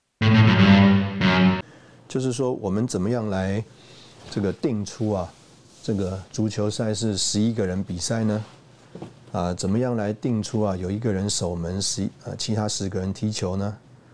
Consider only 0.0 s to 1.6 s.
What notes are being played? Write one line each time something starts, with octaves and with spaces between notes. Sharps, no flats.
A2
A2
F#2
G2
F#2